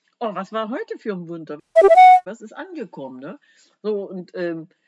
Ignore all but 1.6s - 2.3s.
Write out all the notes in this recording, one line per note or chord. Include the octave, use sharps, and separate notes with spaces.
E5
G4
E5
F#5